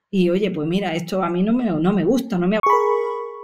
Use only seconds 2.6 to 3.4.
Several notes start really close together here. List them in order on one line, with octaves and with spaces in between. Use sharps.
C#6 G#4 B5 A#4